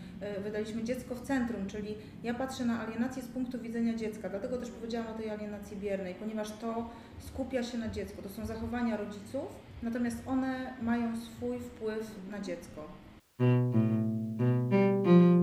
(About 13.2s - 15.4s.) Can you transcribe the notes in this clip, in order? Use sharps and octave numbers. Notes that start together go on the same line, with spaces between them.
B2
A2
B2
G3
F3